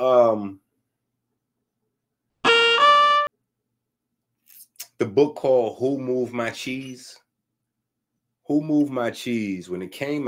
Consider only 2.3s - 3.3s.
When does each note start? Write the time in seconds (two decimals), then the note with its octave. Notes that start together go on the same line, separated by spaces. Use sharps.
2.45 A#4
2.80 D5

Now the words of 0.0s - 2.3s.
um